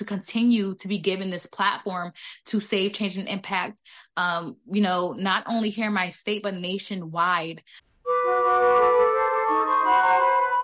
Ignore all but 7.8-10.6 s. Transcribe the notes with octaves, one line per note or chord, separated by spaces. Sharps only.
B4 D6
F#4
F#4
B4
A4
A4
C5
A4
D#4 C#6
C5 C#6
F#4 B5
C5 A#5
B4 B5
B4